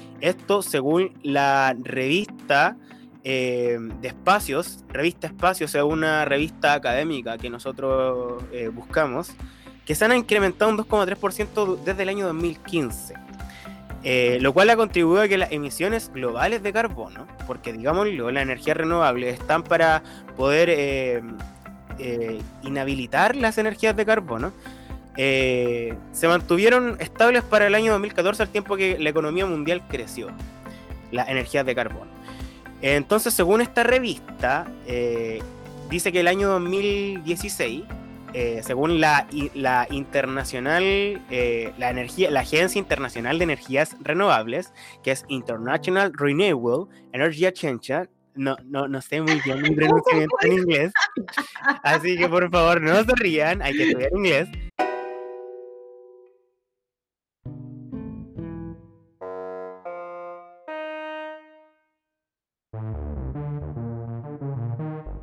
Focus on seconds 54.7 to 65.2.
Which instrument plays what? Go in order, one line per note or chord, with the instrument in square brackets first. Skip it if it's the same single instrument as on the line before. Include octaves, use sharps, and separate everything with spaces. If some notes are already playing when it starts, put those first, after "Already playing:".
[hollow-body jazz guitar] F#4 G4 B4 D#5 F#5
[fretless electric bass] B2 D3
A1 D#2 A3 C4
B1 G#2 E3
[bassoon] F#2
F3
D#4
[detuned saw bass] A2
D2
C2
D3
D#2
A#2
A#2
D3
C#3
A#2
D#3
G1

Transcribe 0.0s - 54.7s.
Esto según la revista eh, de espacios, revista Espacios, es una revista académica que nosotros eh, buscamos, que se han incrementado un 2,3% desde el año 2015. Eh, lo cual ha contribuido a que las emisiones globales de carbono, porque digámoslo, las energías renovables están para poder eh, inhabilitar las energías de carbono, eh, se mantuvieron estables para el año 2014 al tiempo que la economía mundial creció, las energías de carbono. Entonces, según esta revista, eh, dice que el año 2016, según la, internacional, la, energía, la Agencia Internacional de Energías Renovables, que es International Renewable Energy Agency, no, no, no sé muy bien mi pronunciamiento en inglés. Así que por favor, no se rían, hay que estudiar inglés.